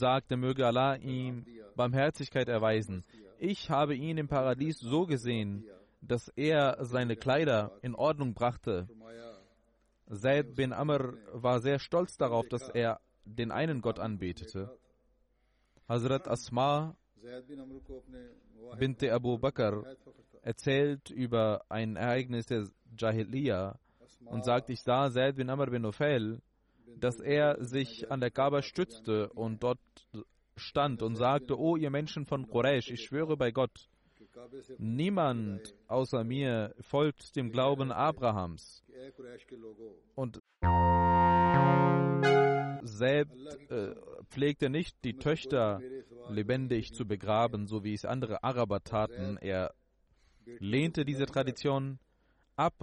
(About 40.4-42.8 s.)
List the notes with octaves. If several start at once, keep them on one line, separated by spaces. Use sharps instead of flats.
F2 F3 A#5
C#3
G#4 F5 F#5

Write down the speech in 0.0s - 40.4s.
sagte, möge Allah ihm Barmherzigkeit erweisen. Ich habe ihn im Paradies so gesehen, dass er seine Kleider in Ordnung brachte. Zaid bin Amr war sehr stolz darauf, dass er den einen Gott anbetete. Hazrat Asma binte Abu Bakr erzählt über ein Ereignis der Jahiliya und sagt, ich sah Zaid bin Amr bin Nufel, dass er sich an der Kaaba stützte und dort stand und sagte, O ihr Menschen von Quraysh, ich schwöre bei Gott, Niemand außer mir folgt dem Glauben Abrahams. Und